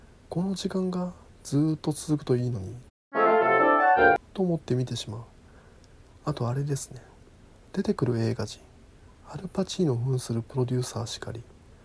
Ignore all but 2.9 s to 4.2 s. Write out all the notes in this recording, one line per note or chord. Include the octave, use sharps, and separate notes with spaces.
F3 G#3 A3 C4 C#4
A3 F4
C3 F3 F#3 A4
C4 D4 E4 A4 D5 A5
C#5 F#5 A5
D2 G2 A#2 F5 G5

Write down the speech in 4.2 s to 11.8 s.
と思って見てしまう。あとあれですね。出てくる映画人アルパチーノ扮するプロデューサーしかり